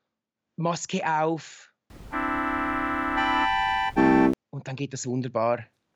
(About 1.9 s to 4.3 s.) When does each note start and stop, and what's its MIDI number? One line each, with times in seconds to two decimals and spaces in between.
2.12 3.44 60
2.12 3.44 62
2.12 3.44 64
3.17 3.89 79
3.17 3.89 81
3.17 3.89 83
3.97 4.29 36
3.97 4.27 57
3.97 4.26 79
3.97 4.26 81